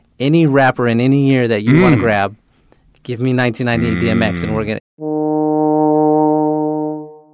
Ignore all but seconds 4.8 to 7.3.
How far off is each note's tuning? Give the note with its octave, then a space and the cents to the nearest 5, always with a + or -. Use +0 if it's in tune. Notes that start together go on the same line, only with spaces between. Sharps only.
D#3 -30